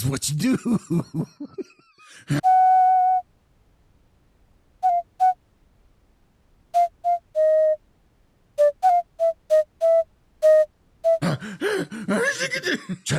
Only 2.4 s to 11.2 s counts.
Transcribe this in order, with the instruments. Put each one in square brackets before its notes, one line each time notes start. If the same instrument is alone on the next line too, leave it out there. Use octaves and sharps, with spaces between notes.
[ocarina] F#5
F#5
F5
F#5
F5
F5
D#5
D5
F#5
F5
E5
D#5
E5
D#5
E5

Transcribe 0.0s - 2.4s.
what you do.